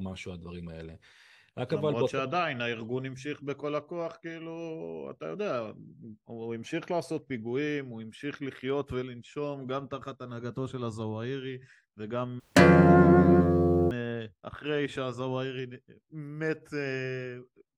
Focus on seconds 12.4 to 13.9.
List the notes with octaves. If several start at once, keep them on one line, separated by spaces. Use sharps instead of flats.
F2 D#3 F3 F#3 C#4 F4 B4